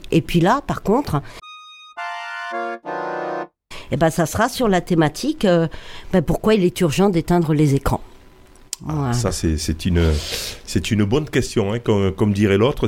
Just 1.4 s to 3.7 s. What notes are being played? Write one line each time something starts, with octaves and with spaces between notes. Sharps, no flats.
D#6
F5 A5 A#5 C6 D6 F#6
A#3 F4 C#5 F5
D#3 F#3 B3 D4 D#4 F4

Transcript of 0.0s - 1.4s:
Et puis là, par contre,